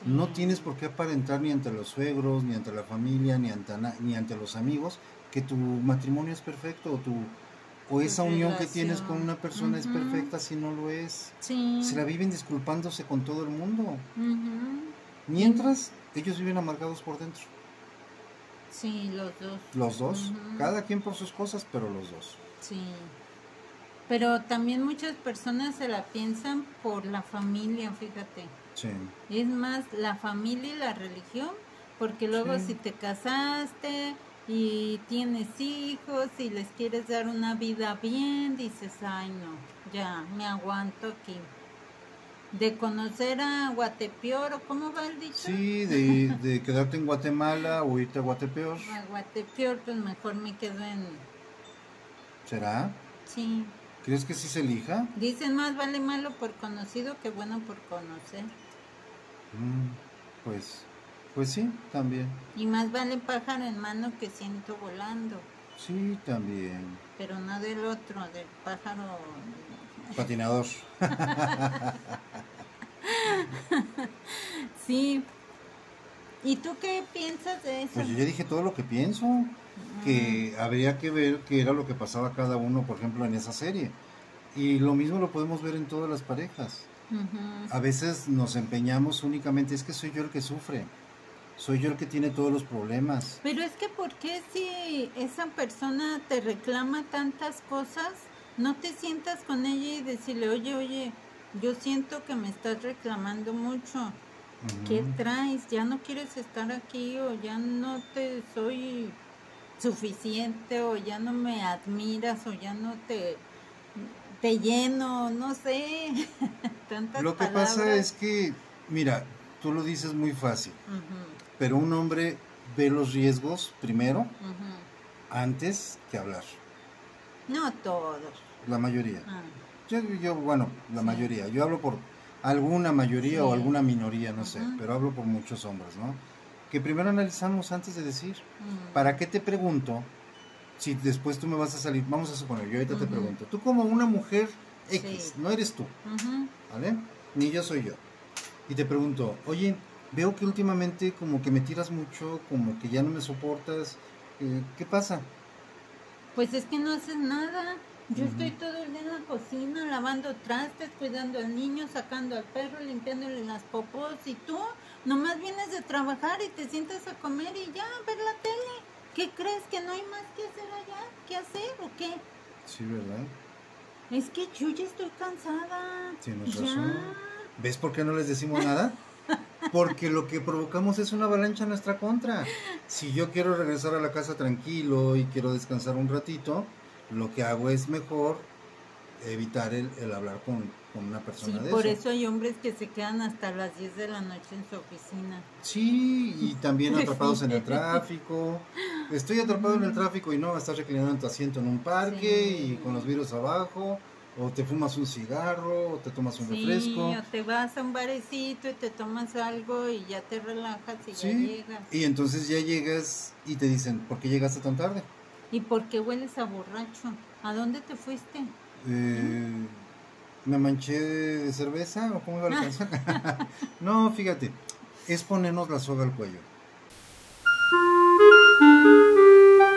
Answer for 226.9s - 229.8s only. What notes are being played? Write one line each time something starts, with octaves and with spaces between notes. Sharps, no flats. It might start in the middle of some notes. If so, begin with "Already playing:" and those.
F6
F4
G#4
F6
D4
G#4
G4
G5